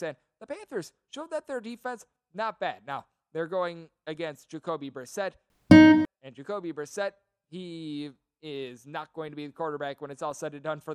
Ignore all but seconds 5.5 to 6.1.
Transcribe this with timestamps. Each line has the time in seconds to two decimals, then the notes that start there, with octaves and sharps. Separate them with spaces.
5.71 D#4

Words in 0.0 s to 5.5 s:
And the Panthers showed that their defense, not bad. Now, they're going against Jacoby Brissett,